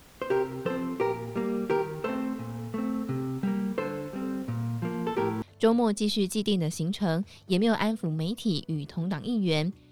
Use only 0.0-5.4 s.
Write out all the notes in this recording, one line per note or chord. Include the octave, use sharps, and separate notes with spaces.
C5
C3 G4 A#4
F3 C4 A4 C5
A#2 G4 A#4
G3 A#3
D#3 G4 A#4
A3 C4 A4 C5
A#2
A3 C4
C3
G3 A#3
D3 A4 C5
G3 C4
A#2
F3 A#3
A4
A2 G4 A#4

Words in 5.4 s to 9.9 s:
周末继续既定的行程，也没有安抚媒体与同党议员。